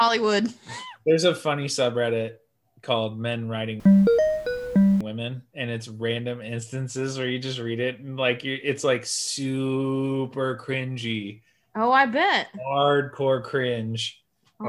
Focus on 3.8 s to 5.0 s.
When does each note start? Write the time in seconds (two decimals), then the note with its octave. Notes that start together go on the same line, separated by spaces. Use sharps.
3.85 G3
4.07 A#4
4.19 D#5
4.46 B4
4.76 G3